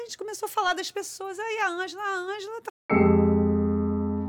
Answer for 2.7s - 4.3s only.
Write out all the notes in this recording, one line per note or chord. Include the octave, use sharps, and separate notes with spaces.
F2 G#3 G4 E6 C7 C#7